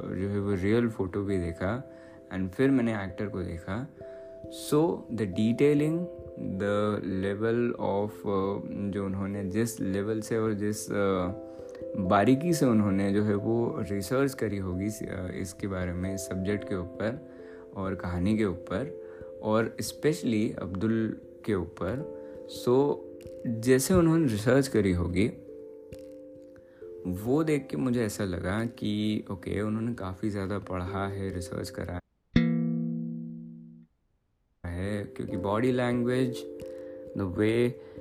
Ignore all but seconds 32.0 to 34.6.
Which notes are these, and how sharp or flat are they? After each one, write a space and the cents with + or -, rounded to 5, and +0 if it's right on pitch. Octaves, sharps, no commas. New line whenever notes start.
E3 +20 A#3 +0